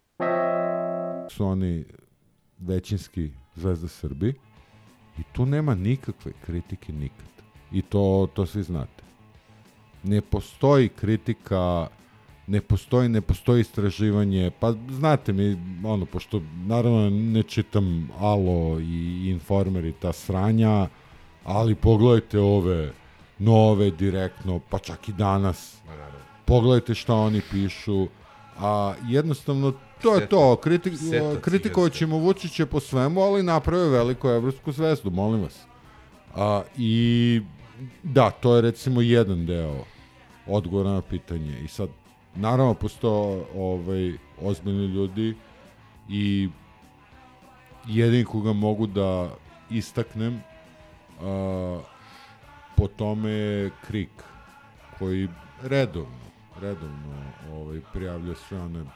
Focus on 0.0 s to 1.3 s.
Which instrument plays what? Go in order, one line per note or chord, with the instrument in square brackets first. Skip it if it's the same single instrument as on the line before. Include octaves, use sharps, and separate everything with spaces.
[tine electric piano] F3 C4 C#5 D#5 E5